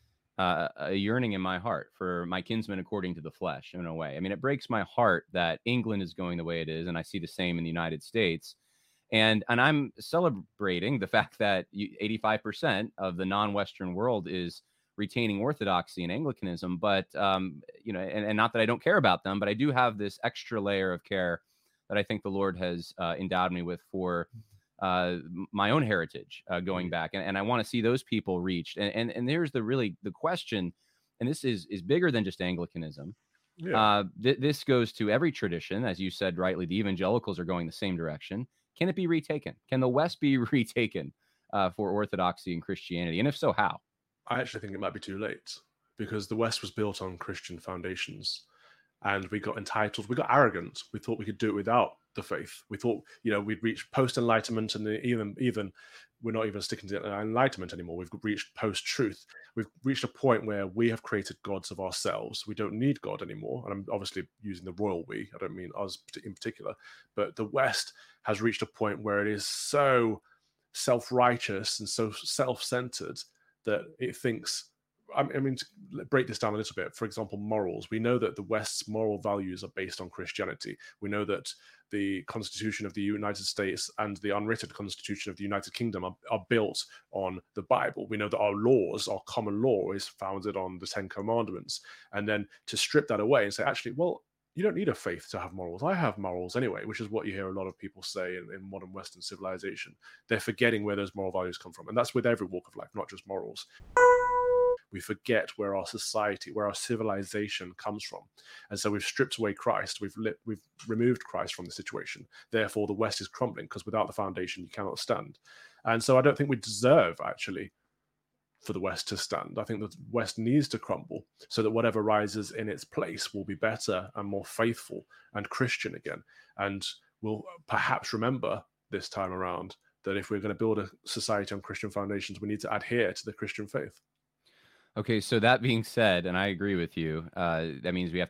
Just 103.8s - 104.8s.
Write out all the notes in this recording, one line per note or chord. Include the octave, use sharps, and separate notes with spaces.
B4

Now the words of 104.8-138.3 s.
We forget where our society, where our civilization comes from. And so we've stripped away Christ, we've, lit, we've removed Christ from the situation. Therefore, the West is crumbling because without the foundation, you cannot stand. And so I don't think we deserve actually for the West to stand. I think the West needs to crumble so that whatever rises in its place will be better and more faithful and Christian again. And we'll perhaps remember this time around that if we're going to build a society on Christian foundations, we need to adhere to the Christian faith. Okay, so that being said, and I agree with you, uh, that means we have